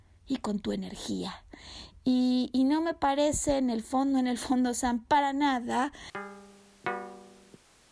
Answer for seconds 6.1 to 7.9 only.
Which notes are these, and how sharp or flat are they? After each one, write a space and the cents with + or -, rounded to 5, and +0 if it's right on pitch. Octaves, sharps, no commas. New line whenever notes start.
G3 +25 G#4 +0
G3 +0 B3 -35 F#4 -35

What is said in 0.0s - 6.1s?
y con tu energía. Y, y, no me parece en el fondo, en el fondo, Sam, para nada